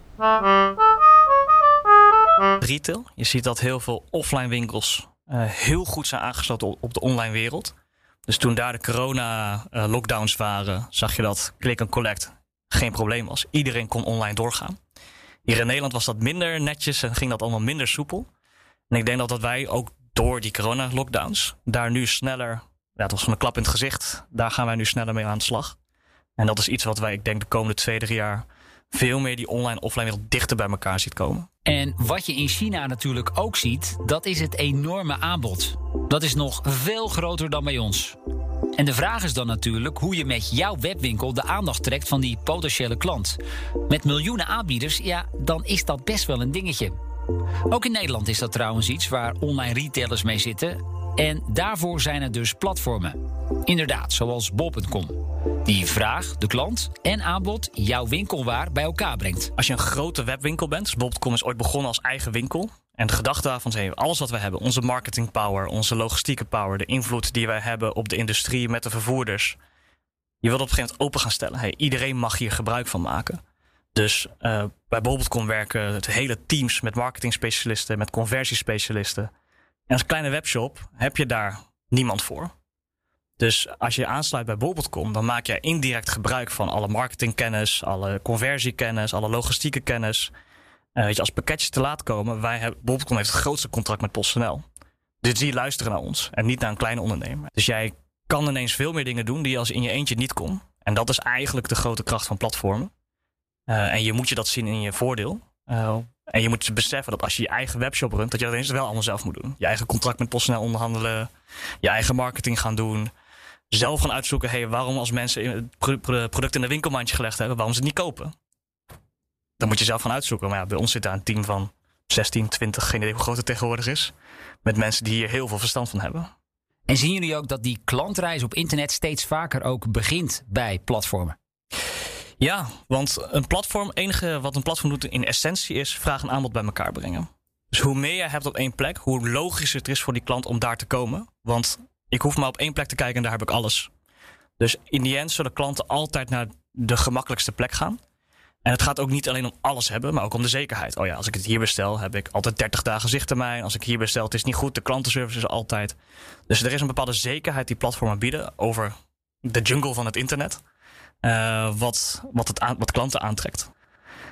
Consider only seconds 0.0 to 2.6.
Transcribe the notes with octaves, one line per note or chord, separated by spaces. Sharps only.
A3
G3
A4
D#5
C#5
D#5
D5
G#4
A4
E5
G3